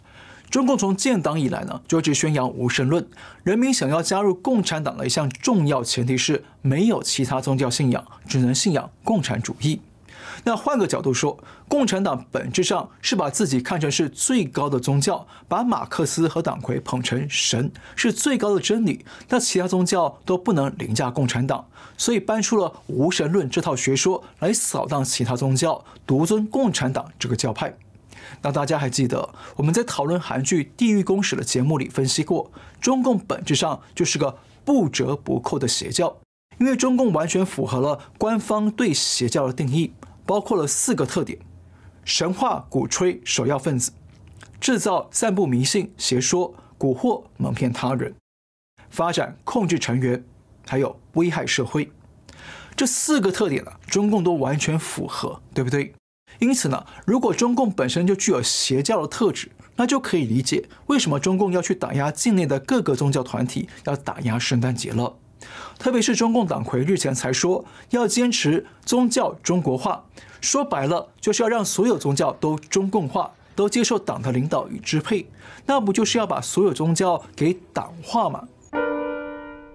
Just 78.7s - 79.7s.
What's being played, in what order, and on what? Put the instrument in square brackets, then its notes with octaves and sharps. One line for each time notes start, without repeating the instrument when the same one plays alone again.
[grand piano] D4 A#4 B4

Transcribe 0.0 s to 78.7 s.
中共从建党以来呢，就一直宣扬无神论。人民想要加入共产党的一项重要前提是没有其他宗教信仰，只能信仰共产主义。那换个角度说，共产党本质上是把自己看成是最高的宗教，把马克思和党魁捧成神，是最高的真理。那其他宗教都不能凌驾共产党，所以搬出了无神论这套学说来扫荡其他宗教，独尊共产党这个教派。那大家还记得我们在讨论韩剧《地狱公使》的节目里分析过，中共本质上就是个不折不扣的邪教，因为中共完全符合了官方对邪教的定义。包括了四个特点：神话、鼓吹首要分子，制造、散布迷信、邪说、蛊惑、蒙骗他人，发展、控制成员，还有危害社会。这四个特点呢，中共都完全符合，对不对？因此呢，如果中共本身就具有邪教的特质，那就可以理解为什么中共要去打压境内的各个宗教团体，要打压圣诞节了。特别是中共党魁日前才说要坚持宗教中国化，说白了就是要让所有宗教都中共化，都接受党的领导与支配，那不就是要把所有宗教给党化吗？